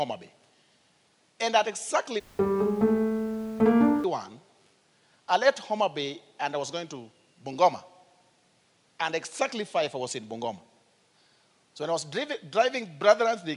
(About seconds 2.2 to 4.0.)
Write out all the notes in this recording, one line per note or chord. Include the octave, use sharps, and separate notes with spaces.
G3
G#3
A3
A3
A#3
D4